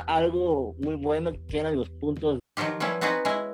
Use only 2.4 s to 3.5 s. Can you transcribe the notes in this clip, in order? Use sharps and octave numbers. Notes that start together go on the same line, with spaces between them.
D#3 F3 F#3 F4 G4
F3 G3 B3 C#4 E4
B3 C4 D#4 F#4 G#4 B4
G#3 C#4 E4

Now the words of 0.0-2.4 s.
algo muy bueno que eran los puntos